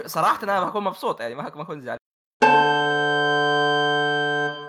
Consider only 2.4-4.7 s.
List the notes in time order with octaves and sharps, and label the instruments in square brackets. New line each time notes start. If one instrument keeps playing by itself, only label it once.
[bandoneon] D3 G6 [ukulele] C5 A5